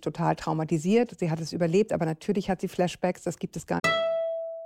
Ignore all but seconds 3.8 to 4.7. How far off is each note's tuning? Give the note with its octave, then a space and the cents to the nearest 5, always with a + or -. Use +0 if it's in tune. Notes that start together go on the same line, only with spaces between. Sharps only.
E5 +0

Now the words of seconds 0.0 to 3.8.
total traumatisiert, sie hat es überlebt, aber natürlich hat sie Flashbacks, das gibt es gar